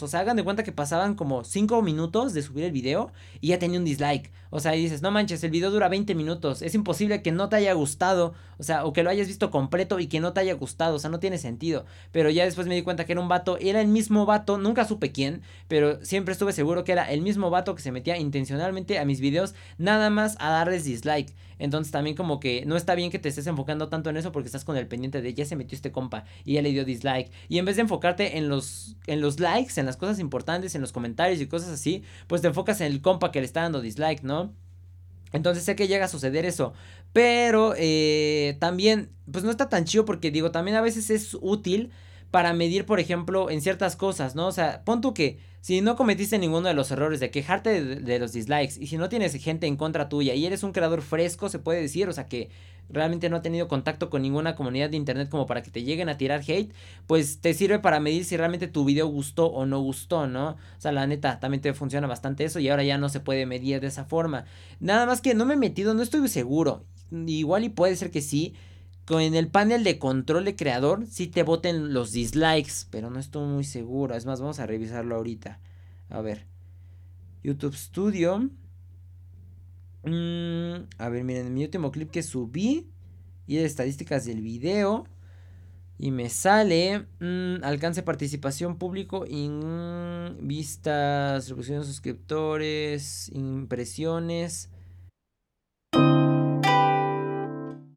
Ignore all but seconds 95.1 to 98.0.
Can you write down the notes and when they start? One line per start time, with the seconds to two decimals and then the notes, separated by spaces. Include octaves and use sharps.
95.93 D3 C4 E4 D#5
96.63 G4 B4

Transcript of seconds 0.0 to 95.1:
O sea, hagan de cuenta que pasaban como 5 minutos de subir el video y ya tenía un dislike. O sea, y dices, no manches, el video dura 20 minutos. Es imposible que no te haya gustado. O sea, o que lo hayas visto completo y que no te haya gustado. O sea, no tiene sentido. Pero ya después me di cuenta que era un vato. Era el mismo vato. Nunca supe quién. Pero siempre estuve seguro que era el mismo vato que se metía intencionalmente a mis videos. Nada más a darles dislike. Entonces también como que no está bien que te estés enfocando tanto en eso porque estás con el pendiente de ya se metió este compa y ya le dio dislike. Y en vez de enfocarte en los, en los likes, en las cosas importantes, en los comentarios y cosas así, pues te enfocas en el compa que le está dando dislike, ¿no? Entonces sé que llega a suceder eso. Pero eh, también, pues no está tan chido porque digo, también a veces es útil para medir, por ejemplo, en ciertas cosas, ¿no? O sea, pon tú que si no cometiste ninguno de los errores de quejarte de, los dislikes y si no tienes gente en contra tuya y eres un creador fresco, se puede decir, o sea, que realmente no ha tenido contacto con ninguna comunidad de internet como para que te lleguen a tirar hate, pues te sirve para medir si realmente tu video gustó o no gustó, ¿no? O sea, la neta, también te funciona bastante eso y ahora ya no se puede medir de esa forma. Nada más que no me he metido, no estoy seguro. Igual y puede ser que sí con el panel de control de creador si te voten los dislikes, pero no estoy muy seguro. Es más, vamos a revisarlo ahorita. A ver. YouTube Studio. Mm, a ver, miren, mi último clip que subí. Y de estadísticas del video. Y me sale mm, alcance participación público, vistas, reproducciones suscriptores, impresiones,